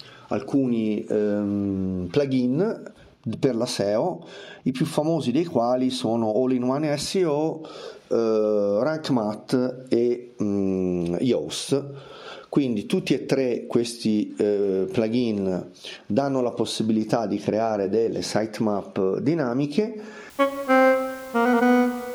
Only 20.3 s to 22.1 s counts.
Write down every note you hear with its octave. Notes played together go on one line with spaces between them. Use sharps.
C#4
C4
A#3
B3
A#3
B3